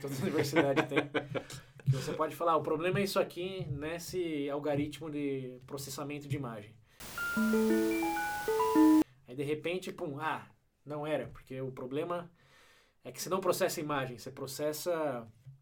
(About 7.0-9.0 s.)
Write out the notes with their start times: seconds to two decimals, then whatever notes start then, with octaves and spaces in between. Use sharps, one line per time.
7.18 F6
7.37 A3
7.53 A4
7.70 E4
7.91 D7
8.03 G#5
8.16 F#6
8.48 A4
8.59 B5
8.75 D#4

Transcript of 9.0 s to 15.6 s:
Aí de repente, pum, ah, não era, porque o problema é que você não processa imagem, você processa,